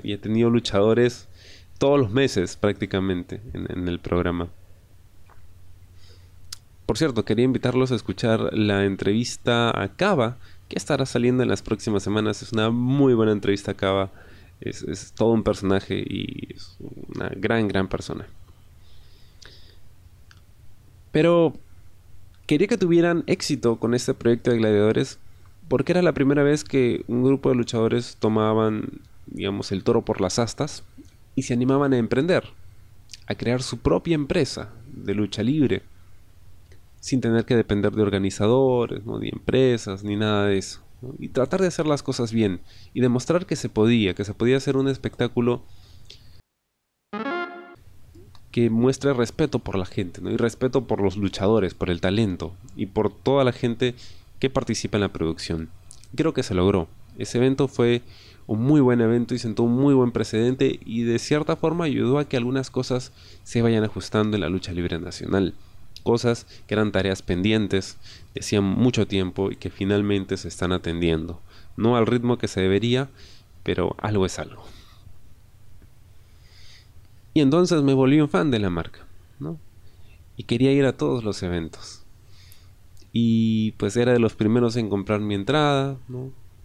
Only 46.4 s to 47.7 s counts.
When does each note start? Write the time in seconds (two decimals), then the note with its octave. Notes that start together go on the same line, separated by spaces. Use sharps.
47.13 G#3
47.19 A3
47.25 C#4
47.31 F4